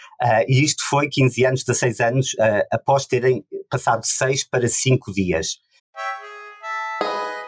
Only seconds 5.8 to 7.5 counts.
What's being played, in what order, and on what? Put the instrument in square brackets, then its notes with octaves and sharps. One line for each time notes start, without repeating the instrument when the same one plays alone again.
[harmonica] C#5 E5 G5
G#4
E5 A5
[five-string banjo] G#4 [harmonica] B4 D#5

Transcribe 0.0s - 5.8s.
e isto foi 15 anos, 16 anos após terem passado seis para cinco dias